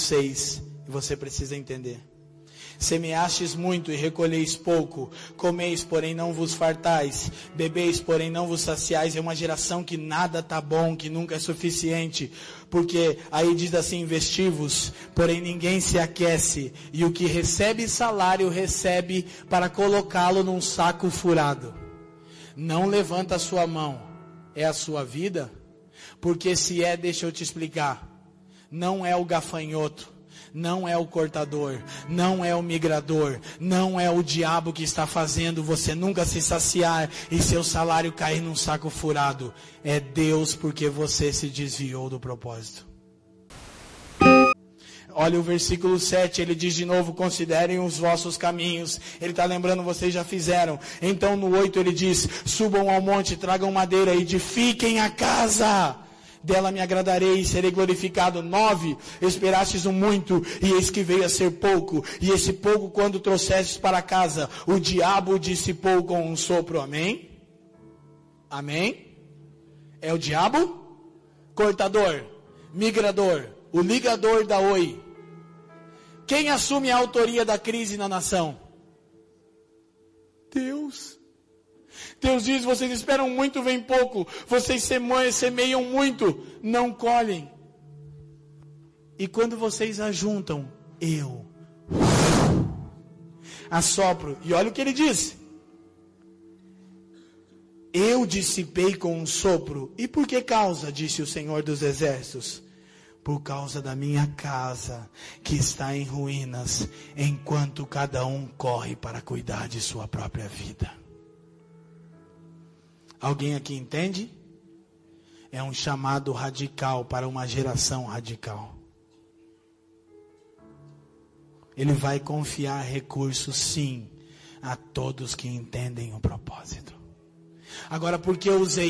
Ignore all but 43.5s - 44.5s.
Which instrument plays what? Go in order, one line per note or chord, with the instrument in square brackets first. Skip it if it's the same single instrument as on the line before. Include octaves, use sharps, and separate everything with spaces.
[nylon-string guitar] C4 G4 [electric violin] D#6